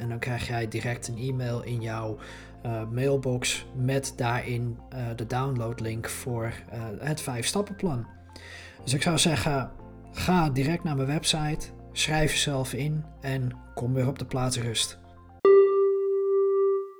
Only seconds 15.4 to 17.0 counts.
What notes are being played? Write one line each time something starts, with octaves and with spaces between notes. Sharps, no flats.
G4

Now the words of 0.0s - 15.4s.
En dan krijg jij direct een e-mail in jouw uh, mailbox met daarin uh, de downloadlink voor het vijf stappenplan. Dus ik zou zeggen, Ga direct naar mijn website, schrijf jezelf in en kom weer op de plaats rust.